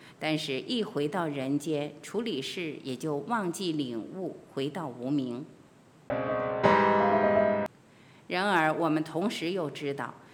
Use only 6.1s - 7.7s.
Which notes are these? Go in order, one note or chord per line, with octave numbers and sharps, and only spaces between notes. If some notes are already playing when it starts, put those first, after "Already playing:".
Already playing: C#2 B2 C4 D5 D#5
D#5
G#2 E3 G3 D#5
F5
E5
D#5
E5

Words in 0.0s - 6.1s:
但是一回到人间处理事，也就忘记领悟，回到无名。